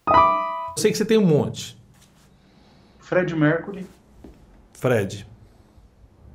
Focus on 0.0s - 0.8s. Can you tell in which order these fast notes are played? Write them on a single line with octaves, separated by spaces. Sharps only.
D#6 E5 B5 D6